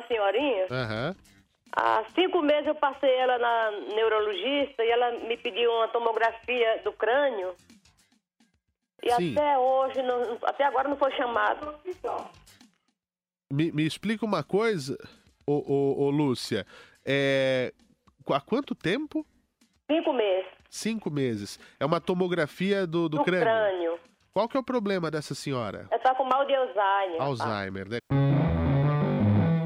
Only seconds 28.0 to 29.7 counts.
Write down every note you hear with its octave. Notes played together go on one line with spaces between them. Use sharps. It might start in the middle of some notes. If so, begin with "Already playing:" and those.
C#3
E3
E2
C#3
D3
G3
G#2
E3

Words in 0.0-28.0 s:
senhorinha. Aham. Uhum. Há cinco meses eu passei ela na neurologista e ela me pediu uma tomografia do crânio. E Sim. até hoje, não, até agora não foi chamado. Me, me explica uma coisa ô, ô, ô Lúcia, é... há quanto tempo? Cinco meses. Cinco meses. É uma tomografia do, do, do crânio. crânio. Qual que é o problema dessa senhora? Ela tá com mal de Alzheimer. Alzheimer, né?